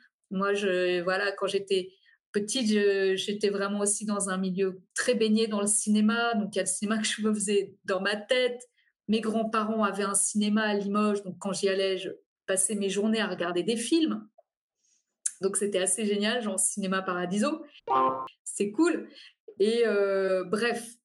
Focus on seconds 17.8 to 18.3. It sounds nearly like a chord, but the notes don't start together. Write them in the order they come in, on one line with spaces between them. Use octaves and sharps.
A#4 G4 F4 C4